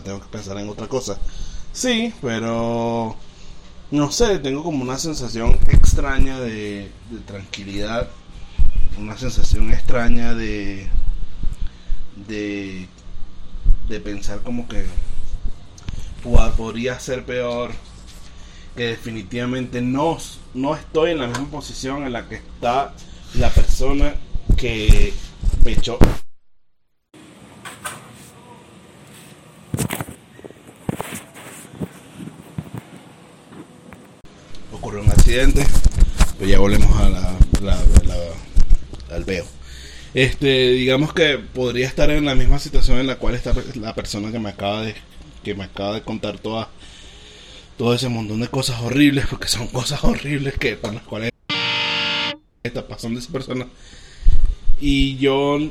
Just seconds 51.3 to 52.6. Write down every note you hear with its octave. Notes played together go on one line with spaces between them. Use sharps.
D4 A#4